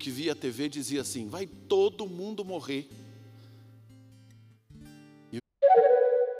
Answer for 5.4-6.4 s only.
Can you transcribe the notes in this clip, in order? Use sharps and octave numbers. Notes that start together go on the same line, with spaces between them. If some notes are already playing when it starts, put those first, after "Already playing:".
C#5
F#5
A#4
C#5
B4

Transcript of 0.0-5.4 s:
que via a TV dizia assim: vai todo mundo morrer. E